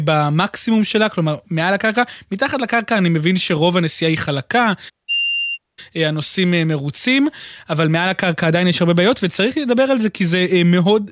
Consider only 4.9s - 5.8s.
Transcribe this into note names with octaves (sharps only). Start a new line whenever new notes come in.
F7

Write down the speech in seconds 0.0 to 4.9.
במקסימום שלה, כלומר מעל הקרקע. מתחת לקרקע אני מבין שרוב הנסיעה היא חלקה,